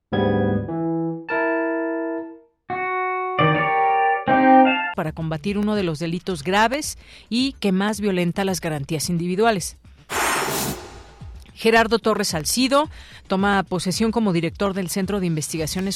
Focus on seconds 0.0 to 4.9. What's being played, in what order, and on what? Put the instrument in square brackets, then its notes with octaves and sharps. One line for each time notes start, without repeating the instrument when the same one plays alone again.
[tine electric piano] D2 G#2 G3 B3 G#6
E3
E4 A#4 A5
[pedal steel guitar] F#4
D#3 D5
G4 A#4 C#5 D5
C4 D#4 G4
F5 A5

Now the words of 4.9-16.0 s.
para combatir uno de los delitos graves y que más violenta las garantías individuales. Gerardo Torres Salcido toma posesión como director del Centro de Investigaciones